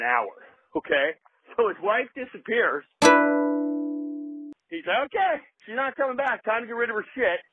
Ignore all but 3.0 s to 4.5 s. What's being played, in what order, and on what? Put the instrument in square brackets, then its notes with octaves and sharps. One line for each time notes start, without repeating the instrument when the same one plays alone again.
[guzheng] D4 E4 B4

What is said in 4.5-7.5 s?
He's like, okay, she's not coming back. Time to get rid of her shit.